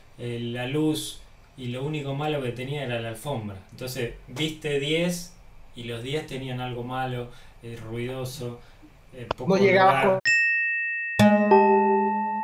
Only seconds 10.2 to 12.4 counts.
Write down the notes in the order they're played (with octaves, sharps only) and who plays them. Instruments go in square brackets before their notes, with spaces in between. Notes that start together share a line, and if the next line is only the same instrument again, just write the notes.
[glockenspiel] A#6 E7
[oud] G#3
[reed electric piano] G4 [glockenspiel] A5